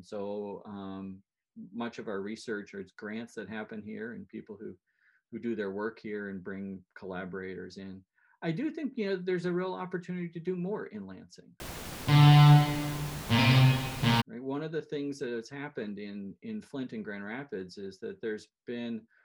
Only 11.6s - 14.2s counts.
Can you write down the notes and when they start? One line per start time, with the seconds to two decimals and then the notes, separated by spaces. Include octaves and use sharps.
12.08 D3
13.30 A#2
13.38 C3
14.04 A#2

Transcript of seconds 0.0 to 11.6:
So um, much of our research or it's grants that happen here and people who who do their work here and bring collaborators in I do think you know there's a real opportunity to do more in Lansing.